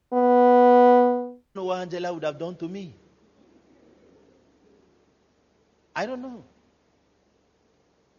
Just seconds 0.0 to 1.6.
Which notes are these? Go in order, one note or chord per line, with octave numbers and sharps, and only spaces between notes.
B3